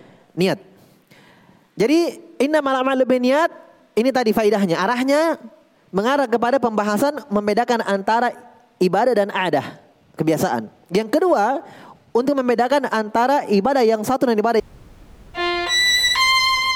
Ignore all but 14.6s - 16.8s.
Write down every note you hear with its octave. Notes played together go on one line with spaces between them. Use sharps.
F4
B6
C6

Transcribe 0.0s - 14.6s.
niat. Jadi inna malam lebih niat ini tadi faidahnya. Arahnya mengarah kepada pembahasan membedakan antara ibadah dan adah, kebiasaan. Yang kedua, untuk membedakan antara ibadah yang satu dan ibadah